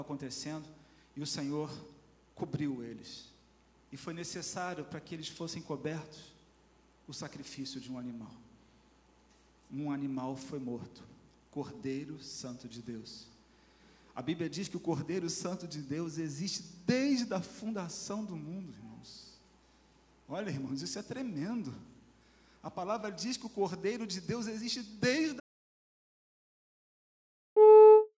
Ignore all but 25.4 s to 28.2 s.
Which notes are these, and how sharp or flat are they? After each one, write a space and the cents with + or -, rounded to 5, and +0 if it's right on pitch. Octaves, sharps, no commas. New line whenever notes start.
A4 -35